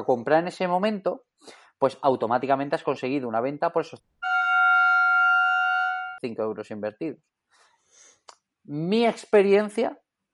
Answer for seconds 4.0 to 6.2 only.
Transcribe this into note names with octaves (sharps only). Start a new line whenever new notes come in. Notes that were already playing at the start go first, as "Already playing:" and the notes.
F#5 F6